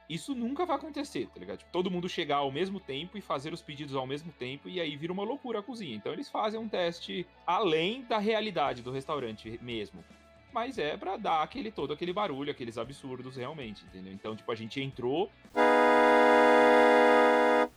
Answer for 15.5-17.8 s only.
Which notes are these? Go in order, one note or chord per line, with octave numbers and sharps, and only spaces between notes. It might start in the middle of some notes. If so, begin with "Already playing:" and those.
B3 D#4 G#4 B4 F5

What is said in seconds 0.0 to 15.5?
Isso nunca vai acontecer, tá ligado? Tipo, todo mundo chegar ao mesmo tempo e fazer os pedidos ao mesmo tempo, e aí vira uma loucura a cozinha. Então eles fazem um teste além da realidade do restaurante mesmo. Mas é para dar aquele todo aquele barulho, aqueles absurdos realmente, entendeu? Então, tipo, a gente entrou,